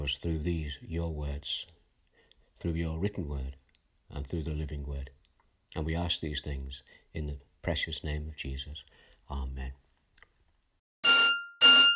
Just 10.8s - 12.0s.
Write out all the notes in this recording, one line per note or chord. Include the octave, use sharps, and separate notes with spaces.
F6
F6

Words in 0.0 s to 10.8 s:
us through these, your words, through your written word, and through the living word. And we ask these things in the precious name of Jesus. Amen.